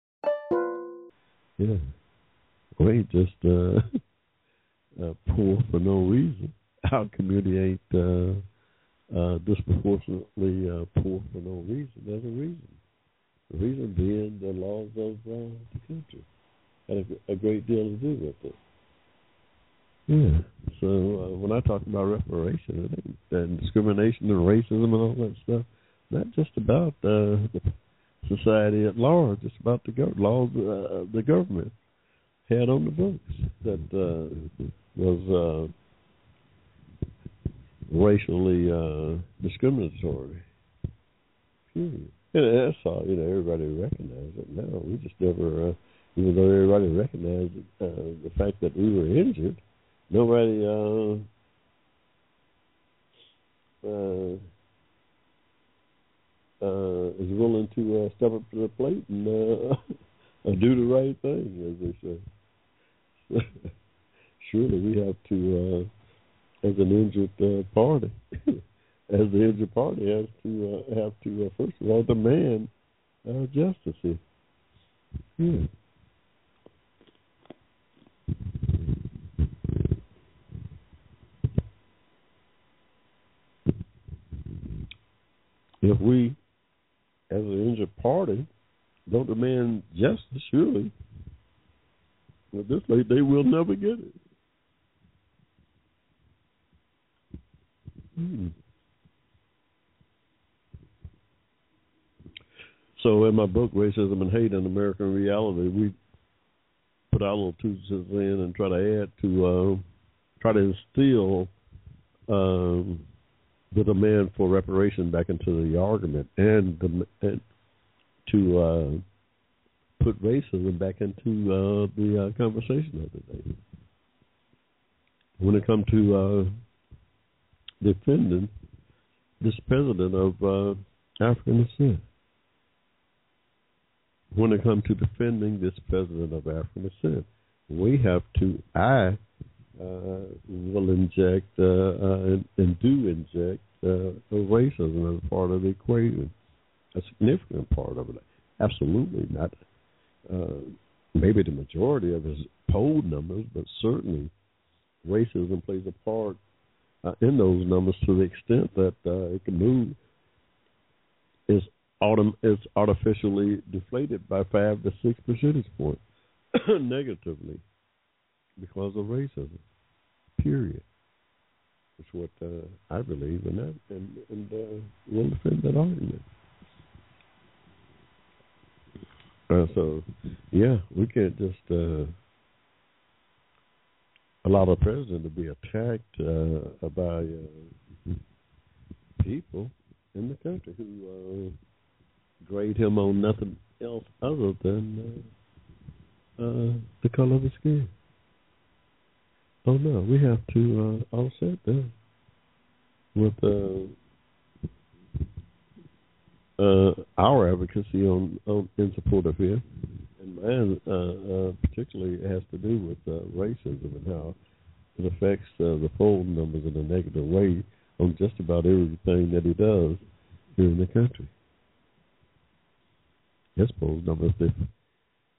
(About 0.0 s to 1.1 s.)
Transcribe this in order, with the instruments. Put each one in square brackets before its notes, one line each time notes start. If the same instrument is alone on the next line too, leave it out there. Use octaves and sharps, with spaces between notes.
[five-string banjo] D5 A5
[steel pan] F4 B4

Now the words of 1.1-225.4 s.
yeah. We just uh, uh, poor for no reason. Our community ain't uh, uh, disproportionately uh, poor for no reason. There's a reason. The reason being the laws of uh, the country had a, a great deal to do with it. Yeah. So uh, when I talk about reparation and discrimination and racism and all that stuff, not just about uh, the society at large. It's about the gov- laws uh, the government had on the books that uh, was uh, racially uh, discriminatory. Period. And that's all. You know, everybody recognized it. No, we just never. Uh, even though everybody recognized uh, the fact that we were injured nobody uh, uh, uh, is willing to uh, step up to the plate and uh, do the right thing, as they say. Surely we have to, uh, as an injured uh, party, as the injured party has to uh, have to uh, first of all demand uh, justice here. Yeah. if we, as an injured party, don't demand justice, surely, at this rate, they will never get it. Hmm. So in my book, Racism and Hate in American Reality, we put our little two cents in and try to add to, uh, try to instill um, the demand for reparation back into the argument and, the, and to uh, put racism back into uh, the uh, conversation of the day. When it comes to uh, defending this president of uh, African descent, when it comes to defending this president of African descent, we have to, I uh, will inject uh, uh, and, and do inject racism as part of the equation, a significant part of it. Absolutely not. maybe the majority of his poll numbers, but certainly racism plays a part uh, in those numbers to the extent that uh, it can move is autom- it's artificially deflated by five to six percentage points negatively because of racism. Period. It's what uh, I believe in that, and and uh, will defend that argument. Uh, so, yeah, we can't just uh, allow the president to be attacked uh, by uh, people in the country who uh, grade him on nothing else other than uh, uh, the color of his skin. Oh no, we have to uh, offset that with uh, uh, our advocacy on, on in support of him, mine uh, uh, particularly has to do with uh, racism and how it affects uh, the poll numbers in a negative way on just about everything that he does here in the country. His poll numbers is